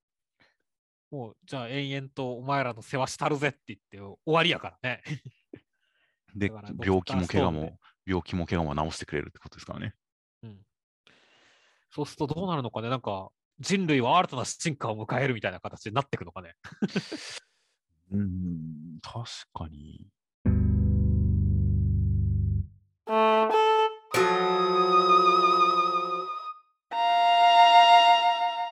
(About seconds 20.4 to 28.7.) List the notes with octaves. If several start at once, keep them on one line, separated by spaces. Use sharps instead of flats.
G1 D2 G2 B2
A3
A4
F3 F#3 A4 D#6
F5 A#5